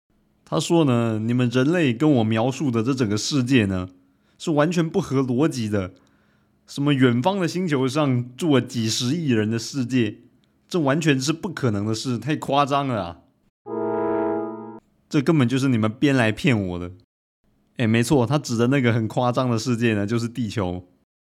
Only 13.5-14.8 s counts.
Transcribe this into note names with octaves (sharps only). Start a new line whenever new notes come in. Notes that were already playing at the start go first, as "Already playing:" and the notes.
A#2 A3 E4 G#4 A#4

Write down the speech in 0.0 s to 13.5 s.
他说呢，你们人类跟我描述的这整个世界呢，是完全不合逻辑的。什么远方的星球上住了几十亿人的世界？这完全是不可能的事，太夸张了啊！